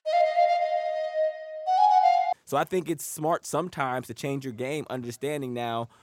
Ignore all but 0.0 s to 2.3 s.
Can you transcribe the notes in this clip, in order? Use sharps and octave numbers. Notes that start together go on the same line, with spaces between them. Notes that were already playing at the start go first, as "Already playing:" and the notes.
D#5
F5
D#5
F5
F5
D#5
F#5
G#5
F#5
F5